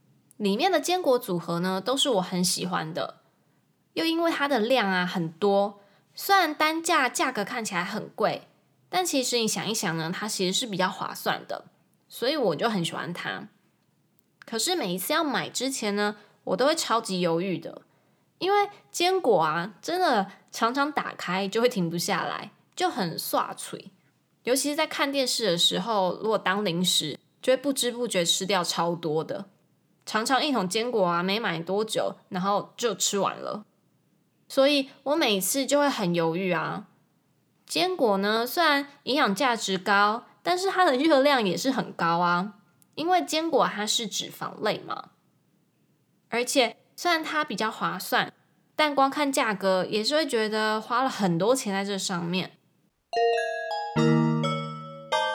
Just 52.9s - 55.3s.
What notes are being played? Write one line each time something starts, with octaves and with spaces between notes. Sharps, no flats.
A#4 F5
E5 G#6
G#5
D#3 A#3 E4 A#4 A#5 D6
C#5 E6
C5 D#5 A5 A#5 D6 G6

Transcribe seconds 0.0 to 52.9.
里面的坚果组合呢，都是我很喜欢的。又因为它的量啊很多，虽然单价价格看起来很贵。但其实你想一想呢，它其实是比较划算的，所以我就很喜欢它。可是每一次要买之前呢，我都会超级犹豫的，因为坚果啊，真的常常打开就会停不下来，就很刷嘴。尤其是在看电视的时候，如果当零食，就会不知不觉吃掉超多的。常常一桶坚果啊，没买多久，然后就吃完了。所以我每次就会很犹豫啊。坚果呢，虽然营养价值高，但是它的热量也是很高啊。因为坚果它是脂肪类嘛，而且虽然它比较划算，但光看价格也是会觉得花了很多钱在这上面。